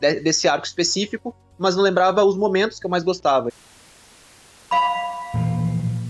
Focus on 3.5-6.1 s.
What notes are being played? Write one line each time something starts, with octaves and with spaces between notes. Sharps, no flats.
F5 B5
A#2 E3 F3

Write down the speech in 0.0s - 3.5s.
desse arco específico, mas não lembrava os momentos que eu mais gostava.